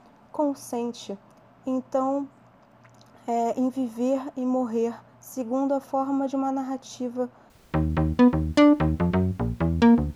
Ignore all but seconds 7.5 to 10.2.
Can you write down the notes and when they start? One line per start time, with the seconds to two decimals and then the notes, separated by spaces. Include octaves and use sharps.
7.74 D#2
7.97 D#2
8.19 B3
8.33 D#2
8.57 D4
8.80 D#2
9.00 F2
9.13 F#2
9.40 A#1
9.60 E2
9.82 A#3
9.98 D2